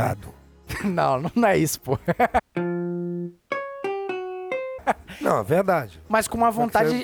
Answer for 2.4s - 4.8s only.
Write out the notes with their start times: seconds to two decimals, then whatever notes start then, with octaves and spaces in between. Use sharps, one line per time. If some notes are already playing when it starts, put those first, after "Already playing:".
2.57 F3
3.52 C#5
3.84 G4
4.09 F#4
4.52 C5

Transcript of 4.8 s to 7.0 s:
Não, é verdade. Mas com uma vontade.